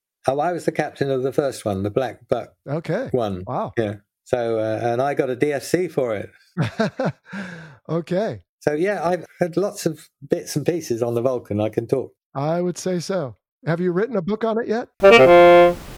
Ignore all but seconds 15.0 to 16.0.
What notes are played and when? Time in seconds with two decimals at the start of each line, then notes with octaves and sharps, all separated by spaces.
15.04 G3
15.11 A#3
15.19 C3
15.26 F3